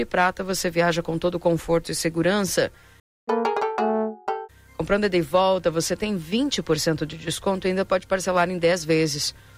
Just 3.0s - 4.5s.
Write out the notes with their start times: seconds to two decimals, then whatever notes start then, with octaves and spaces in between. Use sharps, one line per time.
3.29 A#3 A4 B4
3.45 G#4 A#4
3.56 G#4
3.61 G4 A4
3.78 A3 F#4 G#4
4.28 G4 A4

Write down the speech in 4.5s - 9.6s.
Comprando de volta, você tem 20% de desconto e ainda pode parcelar em 10 vezes.